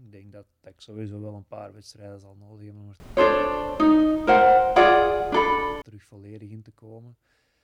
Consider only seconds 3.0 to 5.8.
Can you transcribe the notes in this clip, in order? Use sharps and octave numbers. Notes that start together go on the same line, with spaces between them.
D4 A4 C5 C#5
D#4
A#4 C5 F#5
F4 G#4 D5 F#5
D4 A4 B5